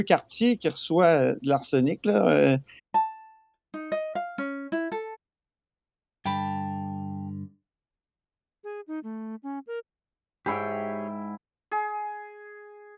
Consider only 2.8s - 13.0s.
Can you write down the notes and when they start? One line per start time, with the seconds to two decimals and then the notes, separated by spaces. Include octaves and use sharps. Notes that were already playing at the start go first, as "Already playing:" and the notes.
2.94 A5
3.74 D#4
3.92 D#5
4.15 F5
4.38 C#4
4.72 E4
4.92 A4
6.25 G2 D3 G5 A5 B5
8.64 G#4
8.88 D#4
9.04 A3
9.43 C#4
9.67 A#4
10.46 G#2 E4 G4 G#4 C#5 G5
11.71 G#4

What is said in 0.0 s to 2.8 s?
quartier qui reçoit euh, de l'arsenic, là,